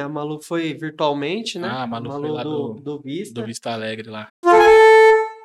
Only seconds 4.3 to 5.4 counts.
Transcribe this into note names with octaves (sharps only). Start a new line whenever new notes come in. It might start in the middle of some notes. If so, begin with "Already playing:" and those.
F4
A4
G#5
A4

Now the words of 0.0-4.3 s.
A Malu foi virtualmente, né? Ah, a Malu foi lá do, do- do Vista. Do Vista Alegre lá.